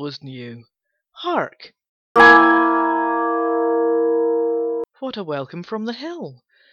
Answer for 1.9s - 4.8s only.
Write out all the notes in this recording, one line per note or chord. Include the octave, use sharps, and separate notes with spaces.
A#3 E4 G#5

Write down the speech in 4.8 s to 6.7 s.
what a welcome from the hill!